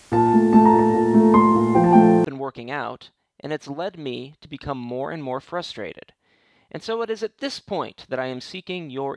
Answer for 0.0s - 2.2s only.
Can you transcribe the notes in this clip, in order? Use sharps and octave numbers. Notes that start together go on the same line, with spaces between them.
A#2 A5
A3
A3 A5
A#5
A#2
A5
A#2
A3
A3 C6
A#2
F3 G5
A5
A3 G5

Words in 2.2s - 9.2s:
been working out, and it's led me to become more and more frustrated. And so it is at this point that I am seeking your